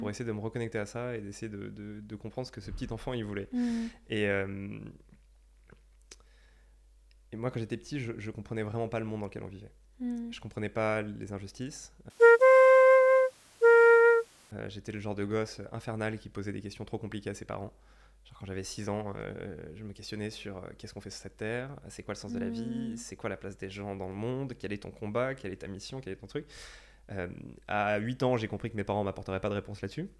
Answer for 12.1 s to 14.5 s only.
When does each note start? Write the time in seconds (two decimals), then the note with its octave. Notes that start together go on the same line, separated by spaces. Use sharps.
12.20 A#4
12.40 C5
13.62 A#4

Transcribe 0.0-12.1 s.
pour essayer de me reconnecter à ça et d'essayer de, de, comprendre ce que ce petit enfant il voulait. Mhm. Et, et moi, quand j'étais petit, je, je comprenais vraiment pas le monde dans lequel on vivait. Je comprenais pas les injustices.